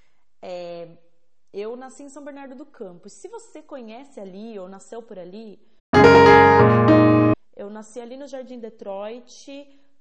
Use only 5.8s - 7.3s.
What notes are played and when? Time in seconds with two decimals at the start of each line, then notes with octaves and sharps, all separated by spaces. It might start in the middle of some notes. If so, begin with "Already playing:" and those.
5.93 F#2 C#3 G#3 G#4
6.04 A#4
6.15 A#4
6.26 G#4
6.57 A#2 G#3
6.88 D#4